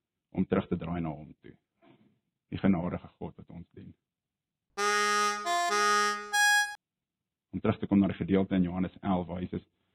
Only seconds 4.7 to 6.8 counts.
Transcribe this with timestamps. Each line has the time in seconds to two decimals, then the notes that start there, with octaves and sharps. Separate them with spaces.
4.78 G#3
5.46 F4
5.70 G#3
6.33 G#5